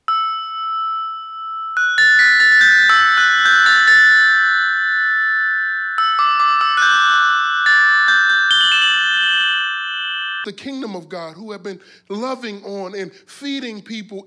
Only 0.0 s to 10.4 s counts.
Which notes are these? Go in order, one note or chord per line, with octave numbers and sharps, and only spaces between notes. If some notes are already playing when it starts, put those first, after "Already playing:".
E6
F#6
A6
B6
A6
A6
G6
E6
F#6
G6
A6
A6
E6
D6
D6
E6
F#6
G6
A6
G6
G6
G7
F#7
E7
F#7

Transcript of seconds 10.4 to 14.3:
the kingdom of God, who had been loving on and feeding people.